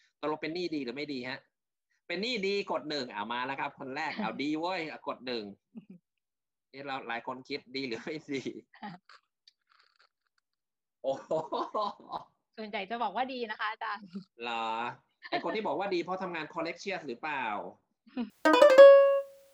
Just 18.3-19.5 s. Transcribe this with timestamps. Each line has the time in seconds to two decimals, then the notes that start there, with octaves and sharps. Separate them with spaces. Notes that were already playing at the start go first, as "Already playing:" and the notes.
18.45 D#4
18.53 B4
18.62 D5
18.70 C5
18.78 C#5